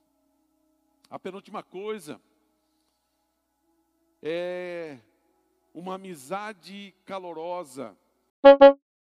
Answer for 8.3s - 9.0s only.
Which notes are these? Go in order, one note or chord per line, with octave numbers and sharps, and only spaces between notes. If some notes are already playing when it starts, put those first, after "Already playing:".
C#4
C#4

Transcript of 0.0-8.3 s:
A penúltima coisa é uma amizade calorosa.